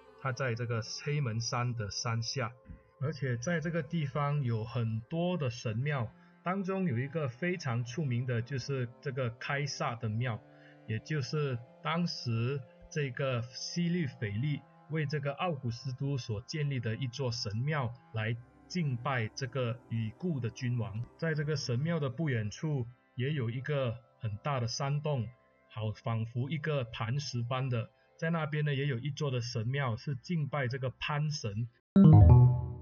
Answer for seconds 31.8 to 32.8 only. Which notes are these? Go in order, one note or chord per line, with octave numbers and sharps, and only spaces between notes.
G3
D#3
G#2
E2
B2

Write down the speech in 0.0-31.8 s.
它在这个黑门山的山下，而且在这个地方有很多的神庙，当中有一个非常出名的，就是这个开撒的庙，也就是当时这个西律斐利为这个奥古斯都所建立的一座神庙，来敬拜这个已故的君王。在这个神庙的不远处，也有一个很大的山洞，好仿佛一个磐石般的，在那边呢也有一座的神庙，是敬拜这个潘神。